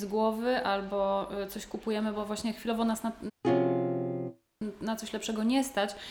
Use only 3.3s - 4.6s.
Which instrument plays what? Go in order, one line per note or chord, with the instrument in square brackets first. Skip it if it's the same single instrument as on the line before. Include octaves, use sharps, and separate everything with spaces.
[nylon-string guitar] C3 F3 C#4 F4 F#4 G#4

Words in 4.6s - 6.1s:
na coś lepszego nie stać.